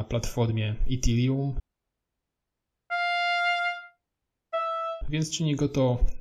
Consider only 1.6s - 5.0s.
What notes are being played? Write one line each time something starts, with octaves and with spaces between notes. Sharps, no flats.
F5
E5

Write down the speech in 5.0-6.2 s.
więc czyni go to